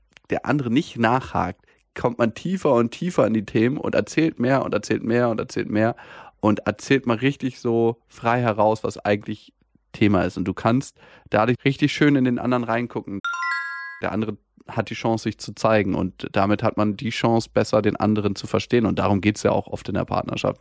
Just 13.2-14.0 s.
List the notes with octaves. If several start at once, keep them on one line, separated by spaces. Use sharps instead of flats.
F6
C6
B6
G#6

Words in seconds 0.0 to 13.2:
der andere nicht nachhakt, kommt man tiefer und tiefer in die Themen und erzählt mehr und erzählt mehr und erzählt mehr und erzählt mal richtig so frei heraus, was eigentlich Thema ist. Und du kannst dadurch richtig schön in den anderen reingucken.